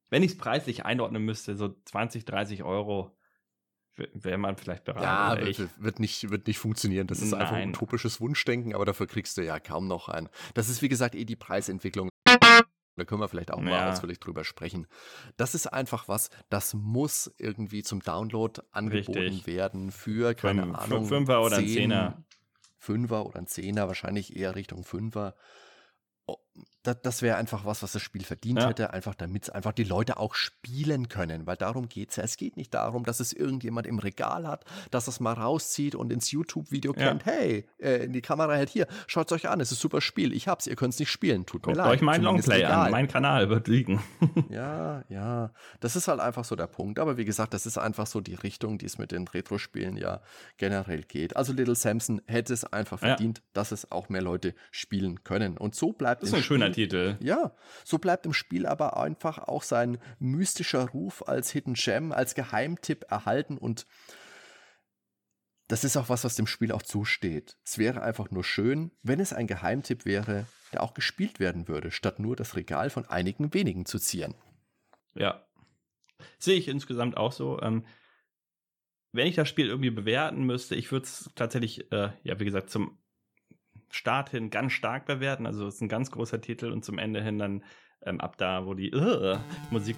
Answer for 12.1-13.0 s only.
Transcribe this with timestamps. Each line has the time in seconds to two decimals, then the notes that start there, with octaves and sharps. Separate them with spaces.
12.27 B3
12.43 A#3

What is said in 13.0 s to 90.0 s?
Da können wir vielleicht auch mal Ja. ausführlich drüber sprechen. Das ist einfach was, das muss irgendwie zum Download angeboten Richtig. werden für, keine Fünf- Ahnung. Fünfer oder ein 10, Zehner. Fünfer oder ein Zehner, wahrscheinlich eher Richtung Fünfer. Das, das wäre einfach was, was das Spiel verdient Ja. hätte, einfach damit es einfach die Leute auch spielen können, weil darum geht's ja. Es geht nicht darum, dass es irgendjemand im Regal hat, dass es mal rauszieht und ins YouTube-Video Ja. kennt, hey, äh, in die Kamera hält hier, schaut's euch an, es ist ein super Spiel, ich hab's, ihr könnt's nicht spielen, tut mir Guckt leid. euch meinen Longplay an. Mein Kanal wird liegen. Ja, ja, das ist halt einfach so der Punkt. Aber wie gesagt, das ist einfach so die Richtung, die es mit den Retro-Spielen ja generell geht. Also Little Samson hätte es einfach verdient, dass es auch mehr Leute spielen können. Und so bleibt ein schöner Titel. Ja, so bleibt im Spiel aber einfach auch sein mystischer Ruf als Hidden Gem, als Geheimtipp erhalten und das ist auch was, was dem Spiel auch zusteht. Es wäre einfach nur schön, wenn es ein Geheimtipp wäre, der auch gespielt werden würde, statt nur das Regal von einigen wenigen zu zieren. Ja. Sehe ich insgesamt auch so. Ähm, wenn ich das Spiel irgendwie bewerten müsste, ich würde es tatsächlich, äh, ja, wie gesagt, zum Start hin ganz stark bewerten. Also es ist ein ganz großer Titel und zum Ende hin dann ähm, ab da, wo die äh, Musik